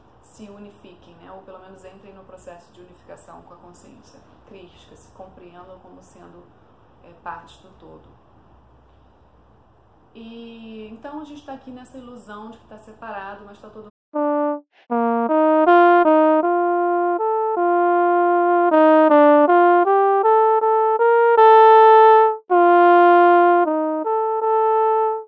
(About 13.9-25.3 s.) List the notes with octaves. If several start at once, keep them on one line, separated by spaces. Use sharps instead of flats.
D4
A#3
D#4
F4
D#4
F4
A4
F4
D#4
D4
F4
G4
A4
A4
A#4
A4
F4
D#4
A4
A4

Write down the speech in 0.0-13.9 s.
se unifiquem, né? ou pelo menos entrem no processo de unificação com a consciência crítica, se compreendam como sendo é, parte do todo. E então a gente está aqui nessa ilusão de que está separado, mas está todo